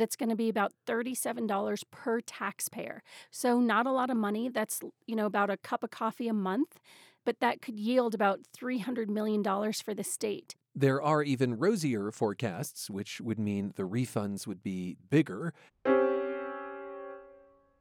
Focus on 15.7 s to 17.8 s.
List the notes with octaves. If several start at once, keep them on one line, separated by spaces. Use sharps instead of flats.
C4 C#4 G4